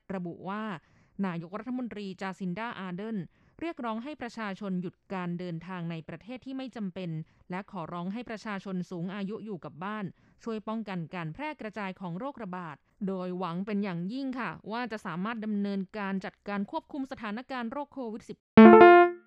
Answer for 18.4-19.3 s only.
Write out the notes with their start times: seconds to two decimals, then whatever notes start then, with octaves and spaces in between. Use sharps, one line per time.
18.57 A3
18.65 F4
18.73 A4
18.81 F4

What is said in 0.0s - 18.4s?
ระบุว่านายกรัฐมนตรีจาซินดาอาร์เดนเรียกร้องให้ประชาชนหยุดการเดินทางในประเทศที่ไม่จำเป็นและขอร้องให้ประชาชนสูงอายุอยู่กับบ้านช่วยป้องกันการแพร่กระจายของโรคระบาดโดยหวังเป็นอย่างยิ่งค่ะ ว่าจะสามารถดำเนินการจัดการควบคุมสถานการณ์โรคโควิด